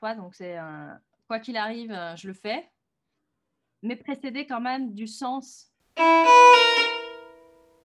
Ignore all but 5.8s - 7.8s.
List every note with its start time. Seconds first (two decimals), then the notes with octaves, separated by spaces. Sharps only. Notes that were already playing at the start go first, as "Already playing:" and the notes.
5.97 E4
6.25 B4
6.53 A#4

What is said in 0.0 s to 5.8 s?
fois, donc c'est quoi qu'il arrive, euh, je le fais, mais précédé quand même du sens.